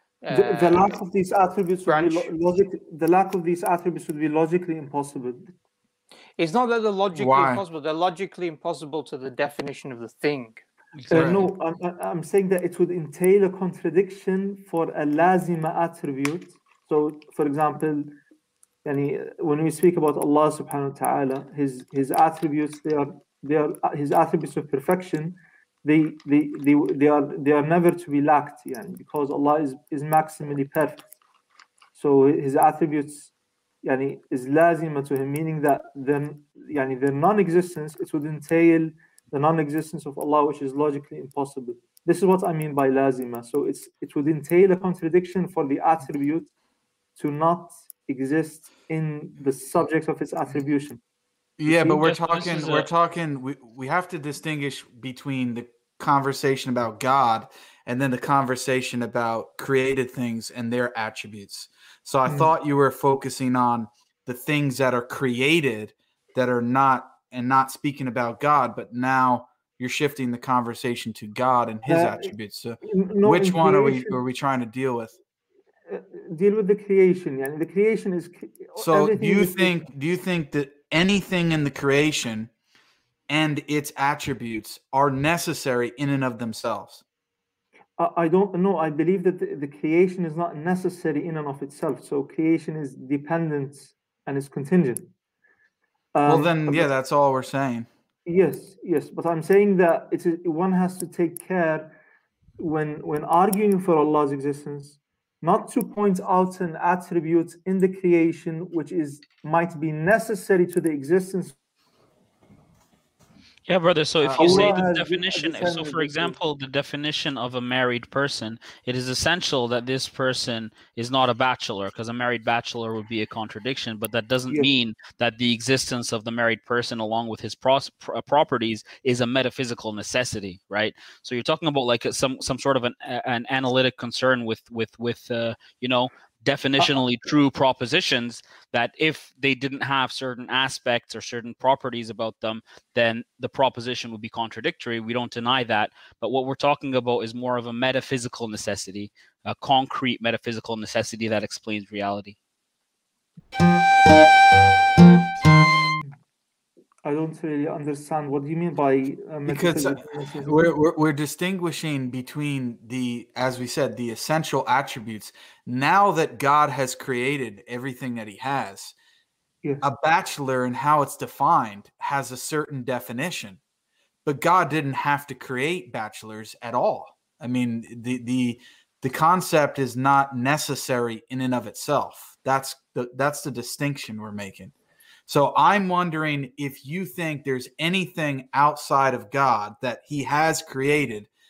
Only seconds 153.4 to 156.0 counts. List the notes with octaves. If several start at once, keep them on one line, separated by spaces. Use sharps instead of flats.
F3 G5
D#4 A#4
G2
F3 A#3
D#3 C6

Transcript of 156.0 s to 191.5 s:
I don't really understand what do you mean by uh, because uh, we're, we're, we're distinguishing between the as we said the essential attributes. Now that God has created everything that He has, yes. a bachelor and how it's defined has a certain definition, but God didn't have to create bachelors at all. I mean the the the concept is not necessary in and of itself. That's the that's the distinction we're making. So I'm wondering if you think there's anything outside of God that he has created